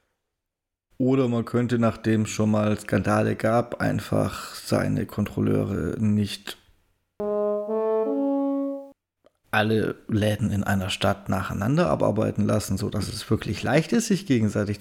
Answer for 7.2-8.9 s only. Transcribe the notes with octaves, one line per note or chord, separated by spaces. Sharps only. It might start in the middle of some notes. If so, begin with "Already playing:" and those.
Already playing: G#3
A3
C#4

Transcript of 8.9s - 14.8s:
alle Läden in einer Stadt nacheinander abarbeiten lassen, sodass es wirklich leicht ist, sich gegenseitig